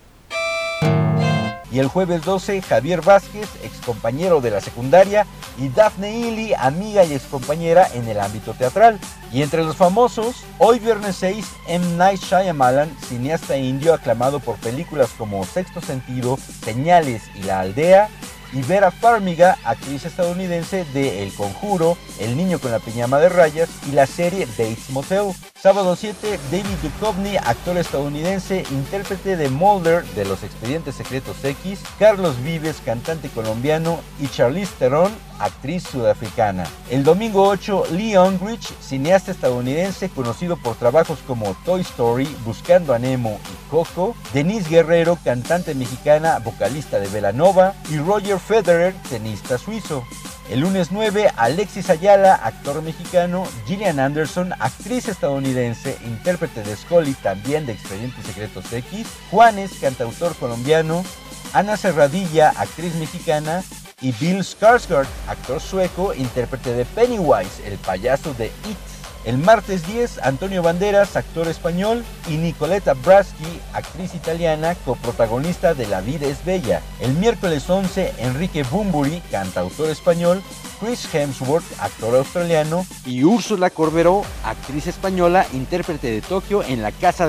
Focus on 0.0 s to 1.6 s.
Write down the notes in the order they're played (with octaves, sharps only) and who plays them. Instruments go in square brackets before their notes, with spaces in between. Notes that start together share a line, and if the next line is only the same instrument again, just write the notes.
[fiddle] E5 D6
[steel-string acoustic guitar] F#2 A2 [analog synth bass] D#3
[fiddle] C5 F5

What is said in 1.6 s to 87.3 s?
Y el jueves 12, Javier Vázquez, excompañero de la secundaria, y Daphne Ely, amiga y excompañera en el ámbito teatral. Y entre los famosos, hoy viernes 6, M. Night Shyamalan, cineasta indio aclamado por películas como Sexto Sentido, Señales y La Aldea, y Vera Farmiga, actriz estadounidense de El Conjuro, El Niño con la Piñama de Rayas y la serie Bates Motel. Sábado 7, David Duchovny, actor estadounidense, intérprete de Mulder de Los Expedientes Secretos X, Carlos Vives, cantante colombiano, y Charlize Theron, actriz sudafricana. El domingo 8, Lee Ungrich, cineasta estadounidense conocido por trabajos como Toy Story, Buscando a Nemo y Coco, Denise Guerrero, cantante mexicana, vocalista de Velanova, y Roger Federer, tenista suizo. El lunes 9, Alexis Ayala, actor mexicano, Gillian Anderson, actriz estadounidense, intérprete de Scully, también de Expedientes Secretos X, Juanes, cantautor colombiano, Ana Serradilla, actriz mexicana, y Bill Skarsgård, actor sueco, intérprete de Pennywise, el payaso de It. El martes 10, Antonio Banderas, actor español, y Nicoletta Braschi, actriz italiana, coprotagonista de La vida es bella. El miércoles 11, Enrique Bumburi, cantautor español, Chris Hemsworth, actor australiano, y Úrsula Corberó, actriz española, intérprete de Tokio en La Casa